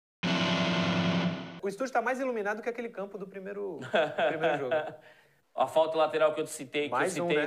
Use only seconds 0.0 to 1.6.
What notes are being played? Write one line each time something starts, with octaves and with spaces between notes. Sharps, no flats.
F3 F#3 C4 D4 E4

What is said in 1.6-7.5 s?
O estúdio está mais iluminado que aquele campo do primeiro, do primeiro jogo. A falta lateral que eu te citei, que Mais eu citei, um, né?